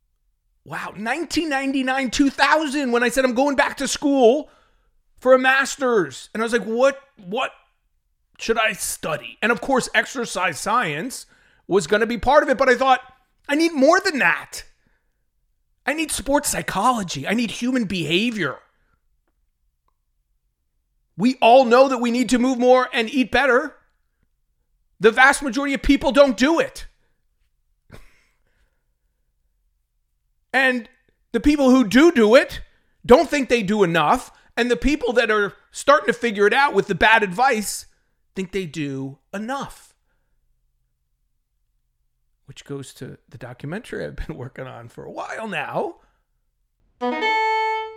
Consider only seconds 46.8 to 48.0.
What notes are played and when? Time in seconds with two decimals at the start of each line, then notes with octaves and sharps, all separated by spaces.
47.02 B3
47.11 D#4
47.21 A4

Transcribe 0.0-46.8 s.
wow, 1999, 2000, when I said I'm going back to school for a master's. And I was like, what, what should I study? And of course, exercise science was going to be part of it. But I thought, I need more than that. I need sports psychology. I need human behavior. We all know that we need to move more and eat better. The vast majority of people don't do it. And the people who do do it don't think they do enough. And the people that are starting to figure it out with the bad advice think they do enough which goes to the documentary I've been working on for a while now.